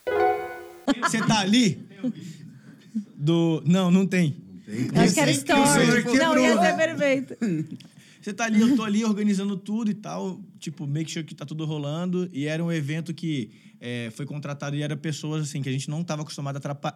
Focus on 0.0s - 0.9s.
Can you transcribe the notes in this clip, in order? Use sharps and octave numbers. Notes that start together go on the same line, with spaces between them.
F4 G#4 B4 F#5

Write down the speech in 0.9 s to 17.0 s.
você tá ali. Do. Não, não tem. Eu Acho que era story. Não, ia ser perfeito. Você tá ali, eu tô ali organizando tudo e tal, tipo, make sure que tá tudo rolando. E era um evento que é, foi contratado e era pessoas, assim, que a gente não tava acostumado a, trapa-